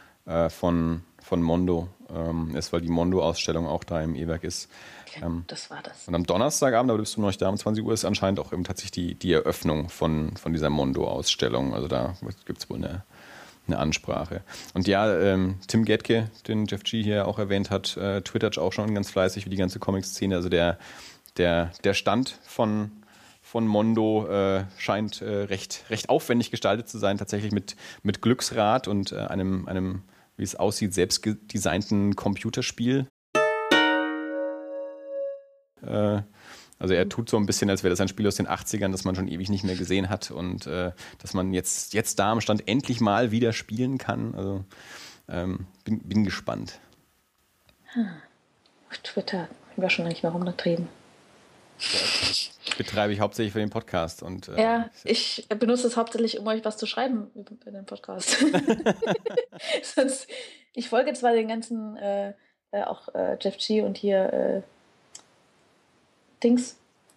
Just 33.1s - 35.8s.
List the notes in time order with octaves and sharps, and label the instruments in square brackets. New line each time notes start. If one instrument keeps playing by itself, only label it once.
[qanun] A4 [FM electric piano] D#5
[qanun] D#4 A#4 F#5 [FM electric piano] C#5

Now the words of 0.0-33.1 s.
äh, von, von Mondo ähm, ist, weil die Mondo-Ausstellung auch da im E-Werk ist. Okay, ähm, das war das. Und am Donnerstagabend, aber bist du noch nicht da, um 20 Uhr ist anscheinend auch eben tatsächlich die, die Eröffnung von, von dieser Mondo-Ausstellung. Also da gibt es wohl eine, eine Ansprache. Und ja, ähm, Tim Getke, den Jeff G. hier auch erwähnt hat, äh, twittert auch schon ganz fleißig wie die ganze Comic-Szene. Also der, der, der Stand von, von Mondo äh, scheint äh, recht, recht aufwendig gestaltet zu sein, tatsächlich mit, mit Glücksrad und äh, einem, einem, wie es aussieht, selbstgedesignten Computerspiel.